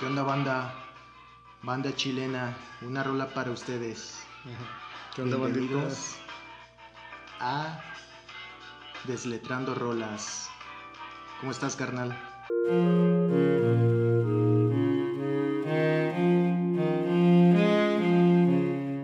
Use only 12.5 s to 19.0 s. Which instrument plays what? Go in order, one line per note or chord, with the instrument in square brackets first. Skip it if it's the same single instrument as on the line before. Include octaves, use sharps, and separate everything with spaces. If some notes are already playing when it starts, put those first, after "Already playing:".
Already playing: [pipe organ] F4 A#4
[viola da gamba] F3
[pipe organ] G#4 C#5
[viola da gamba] C#3 [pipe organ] F4 A#4
[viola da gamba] A#2
[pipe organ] F4 A#4
[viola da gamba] A#2
[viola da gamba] A#2 [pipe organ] D#4 G#4
[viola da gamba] C#3 [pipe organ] C#4 F4
[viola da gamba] C#3 [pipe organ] D#4 G#4
[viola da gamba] D#3 [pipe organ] C#4 F4
[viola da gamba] F3 [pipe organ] C#4 F4
[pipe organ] C#4 F4
[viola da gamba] D#3
F3
G#3
F3
C#3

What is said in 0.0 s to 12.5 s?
¿Qué onda banda? Banda chilena, una rola para ustedes. ¿Qué onda, Bienvenidos a Desletrando Rolas. ¿Cómo estás, carnal?